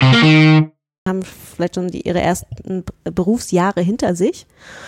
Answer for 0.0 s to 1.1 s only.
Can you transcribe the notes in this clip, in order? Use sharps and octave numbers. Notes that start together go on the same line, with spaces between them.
C3
A#3
D#3